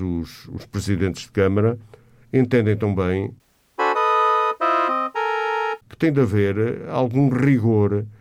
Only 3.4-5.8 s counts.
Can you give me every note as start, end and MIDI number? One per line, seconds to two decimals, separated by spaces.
3.79 3.92 62
3.79 3.92 66
3.79 3.92 69
3.79 3.92 72
3.79 3.92 80
3.79 3.92 83
3.95 4.50 69
3.95 4.50 71
3.95 4.50 75
3.95 4.50 87
4.61 4.88 64
4.61 4.88 65
4.61 4.88 72
4.61 4.88 75
4.61 4.88 76
4.88 5.06 60
4.88 5.06 75
5.15 5.73 69
5.15 5.73 70
5.15 5.73 80
5.15 5.73 82